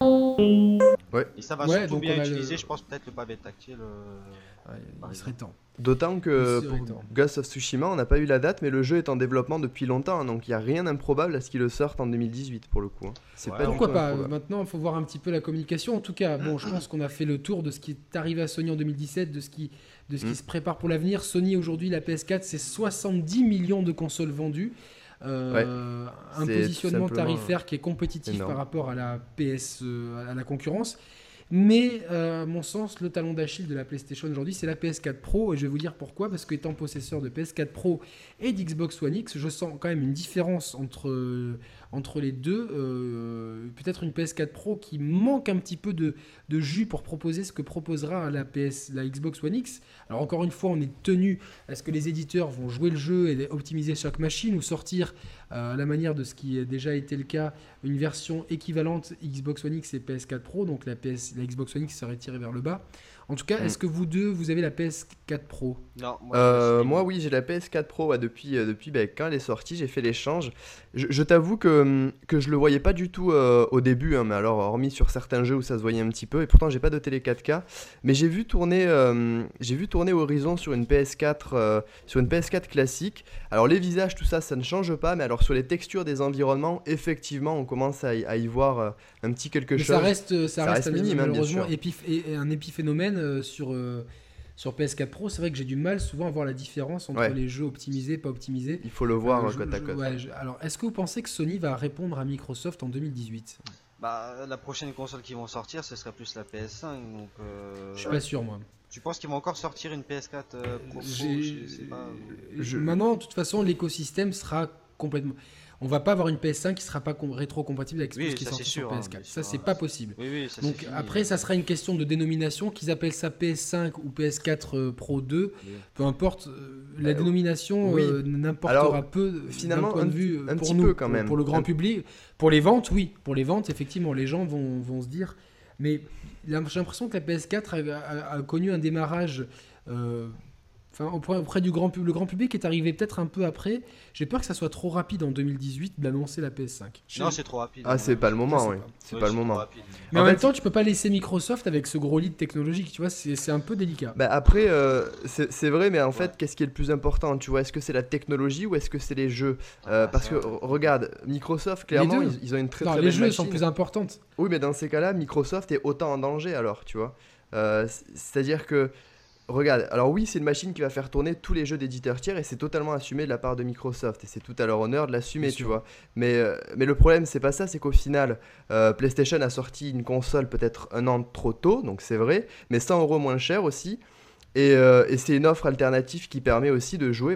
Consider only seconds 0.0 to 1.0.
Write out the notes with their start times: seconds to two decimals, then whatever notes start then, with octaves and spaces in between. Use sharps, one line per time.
0.01 C4
0.38 G#3
0.80 C5